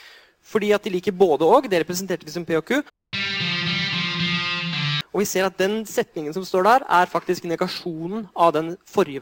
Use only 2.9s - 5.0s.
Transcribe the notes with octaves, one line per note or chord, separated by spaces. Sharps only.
G3
F3
G3
F3
F3
D3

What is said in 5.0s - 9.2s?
Og vi ser at den setningen som står der, er faktisk negasjonen av den forrige